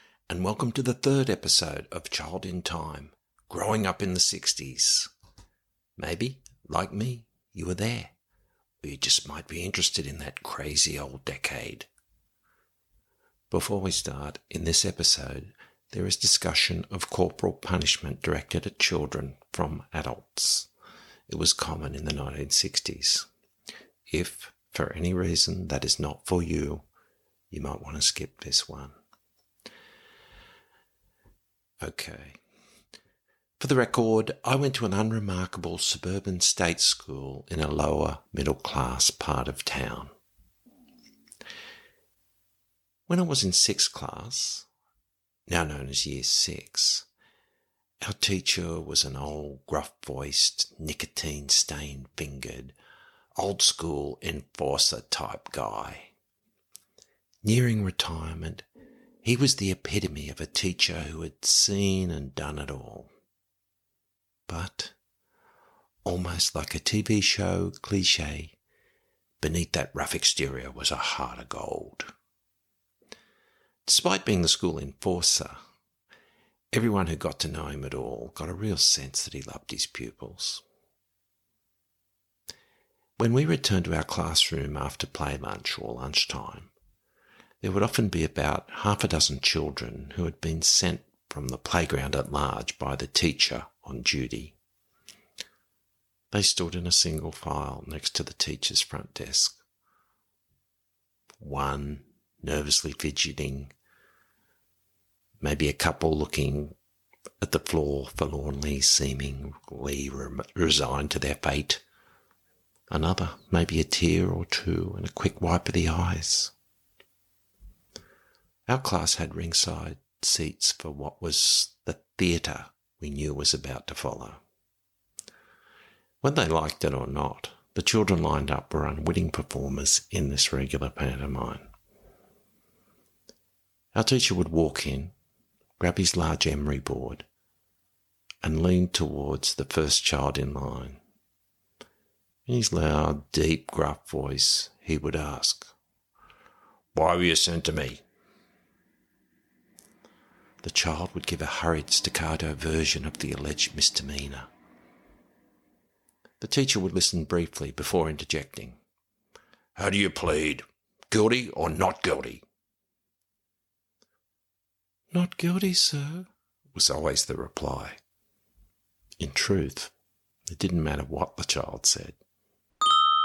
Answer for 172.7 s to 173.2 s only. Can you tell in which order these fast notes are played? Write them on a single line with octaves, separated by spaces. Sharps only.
D#6 G7 E6